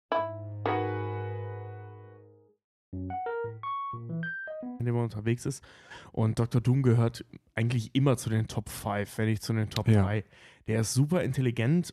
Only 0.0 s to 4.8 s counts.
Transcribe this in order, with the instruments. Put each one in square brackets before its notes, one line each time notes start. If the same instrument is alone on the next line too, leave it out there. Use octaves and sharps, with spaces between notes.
[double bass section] G#2 [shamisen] E4
[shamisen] D#3 [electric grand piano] F#4 B4 F#5 [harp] G#4 A#4 G#5
[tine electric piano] F#2
F#5
A#4
A2
C#6
A#2
E3
G6
D#5
B3